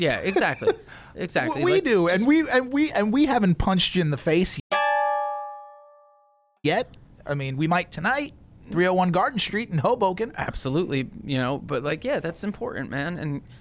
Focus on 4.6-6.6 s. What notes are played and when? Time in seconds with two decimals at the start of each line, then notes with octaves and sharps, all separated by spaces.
4.72 D5 G#5 A5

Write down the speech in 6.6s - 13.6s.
yet. I mean, we might tonight. 301 Garden Street in Hoboken. absolutely you know but like yeah that's important man and